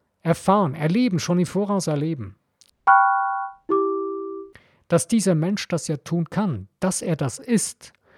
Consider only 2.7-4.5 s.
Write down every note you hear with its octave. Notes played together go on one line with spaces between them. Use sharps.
G5 B5 C#6 F6 F#6
E4 G4 D6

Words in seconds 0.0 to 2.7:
erfahren, erleben, schon im Voraus erleben,